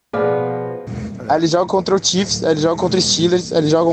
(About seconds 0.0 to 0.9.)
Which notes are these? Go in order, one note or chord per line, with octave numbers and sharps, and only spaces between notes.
B2 F3 B3 G#4 D5 F5